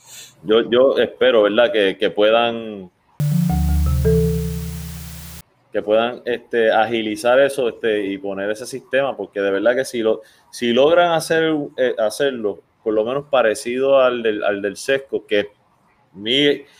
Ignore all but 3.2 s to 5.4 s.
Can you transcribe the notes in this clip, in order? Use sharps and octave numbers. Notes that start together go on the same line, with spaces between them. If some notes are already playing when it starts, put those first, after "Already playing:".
Already playing: D3
F3
D2
D2
C3
E3 A4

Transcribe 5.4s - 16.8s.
que puedan este, agilizar eso este, y poner ese sistema, porque de verdad que si, lo, si logran hacer, eh, hacerlo, por lo menos parecido al del, al del sesco, que mi,